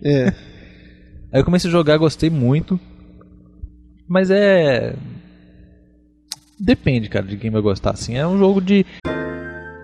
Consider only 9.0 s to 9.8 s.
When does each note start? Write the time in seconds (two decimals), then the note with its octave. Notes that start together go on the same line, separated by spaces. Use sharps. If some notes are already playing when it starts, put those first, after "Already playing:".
9.05 D#2 E3 C4 F4 A4 D#5 G6